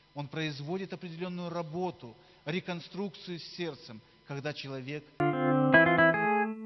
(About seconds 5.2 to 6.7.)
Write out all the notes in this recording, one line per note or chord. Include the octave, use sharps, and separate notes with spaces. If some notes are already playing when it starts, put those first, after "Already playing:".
Already playing: D3 F4
C4
E3 E4
F4
E4
A3 G#4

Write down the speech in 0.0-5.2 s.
Он производит определенную работу, реконструкцию с сердцем, когда человек